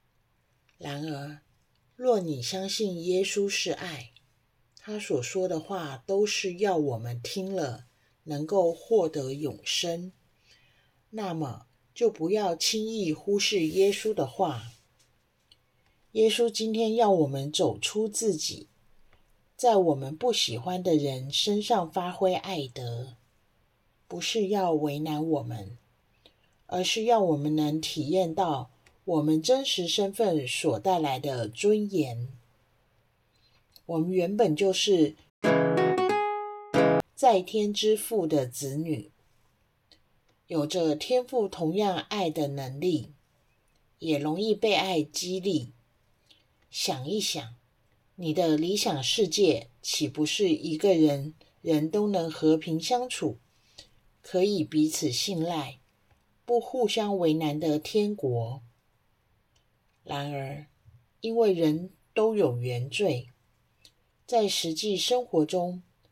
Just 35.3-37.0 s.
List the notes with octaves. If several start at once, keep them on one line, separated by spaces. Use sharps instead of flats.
C#3 E3 G#3 E4
F#4
F#4
G#4
C#3 E3 G#3